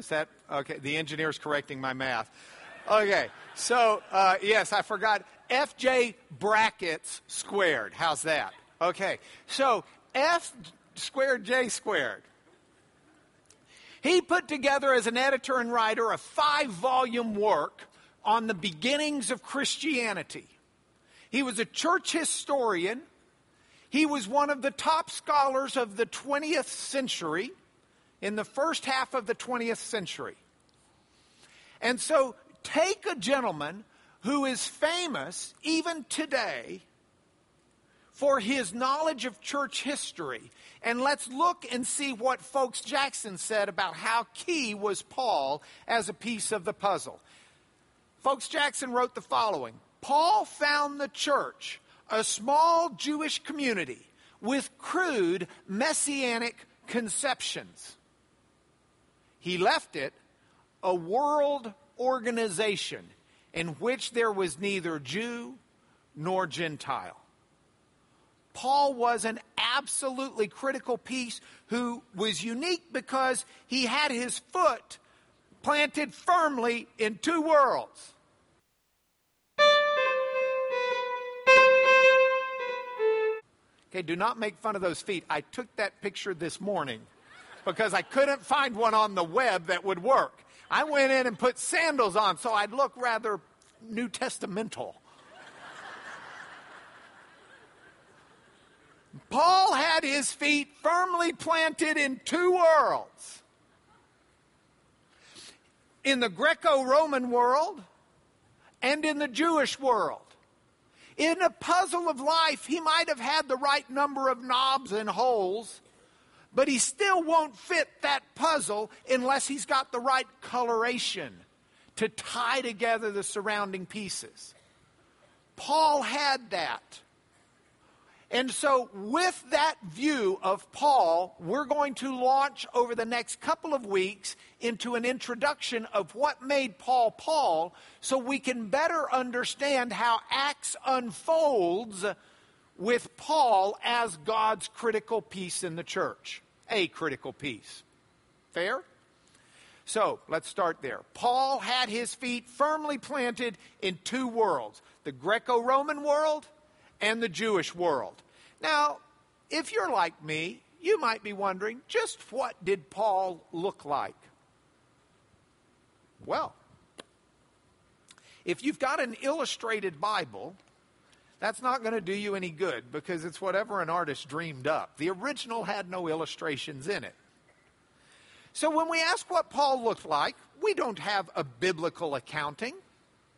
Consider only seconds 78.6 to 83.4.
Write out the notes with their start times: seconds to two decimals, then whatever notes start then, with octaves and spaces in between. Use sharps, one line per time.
79.59 D5
79.97 C5
80.34 C5
80.72 B4
81.47 C5
81.85 C5
82.60 B4
82.98 A4